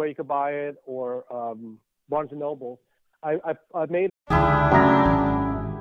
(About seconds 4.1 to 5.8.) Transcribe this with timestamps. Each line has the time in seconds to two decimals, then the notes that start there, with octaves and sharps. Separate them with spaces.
4.30 C#2 D3 D#3 D4 E4 G4 G#4
4.72 F#2 C#3 A3 A#5
5.05 G#1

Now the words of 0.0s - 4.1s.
where you could buy it or um, Barnes and Noble. I, I, I made